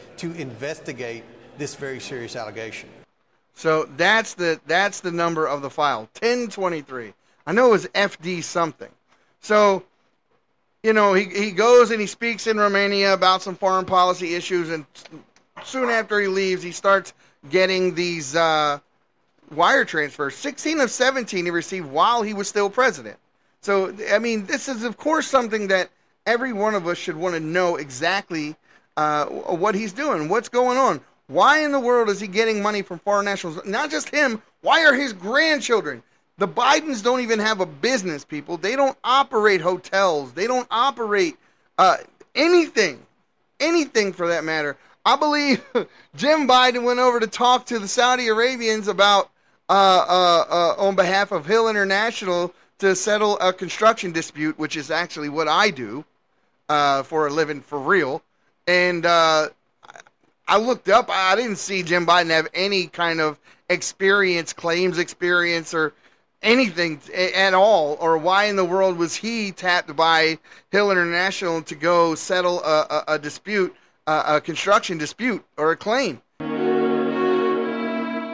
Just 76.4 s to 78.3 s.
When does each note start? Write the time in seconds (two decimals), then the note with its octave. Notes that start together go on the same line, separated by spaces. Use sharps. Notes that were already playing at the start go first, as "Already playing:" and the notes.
Already playing: D#3 A#3 C#4
76.55 F#4
77.08 F#4
77.62 E4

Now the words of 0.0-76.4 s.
to investigate this very serious allegation. So that's the that's the number of the file. 1023. I know it was FD something. So you know, he, he goes and he speaks in Romania about some foreign policy issues, and soon after he leaves, he starts getting these uh, wire transfers. 16 of 17 he received while he was still president. So, I mean, this is, of course, something that every one of us should want to know exactly uh, what he's doing, what's going on. Why in the world is he getting money from foreign nationals? Not just him, why are his grandchildren? The Bidens don't even have a business, people. They don't operate hotels. They don't operate uh, anything, anything for that matter. I believe Jim Biden went over to talk to the Saudi Arabians about, uh, uh, uh, on behalf of Hill International, to settle a construction dispute, which is actually what I do uh, for a living for real. And uh, I looked up. I didn't see Jim Biden have any kind of experience, claims experience, or anything at all. Or why in the world was he tapped by Hill International to go settle a, a, a dispute, uh, a construction dispute, or a claim?